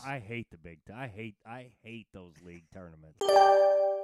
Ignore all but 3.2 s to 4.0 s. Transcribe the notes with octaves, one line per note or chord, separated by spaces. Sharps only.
G4
D5
G5